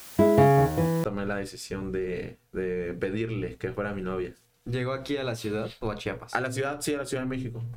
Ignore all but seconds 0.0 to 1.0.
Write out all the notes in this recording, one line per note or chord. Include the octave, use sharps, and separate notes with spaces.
G#3 E4
C#3
D#2
E3